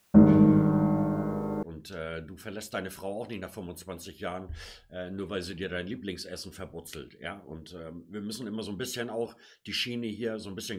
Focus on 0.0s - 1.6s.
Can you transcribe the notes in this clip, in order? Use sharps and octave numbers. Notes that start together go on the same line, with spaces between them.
G#1 G2 D#3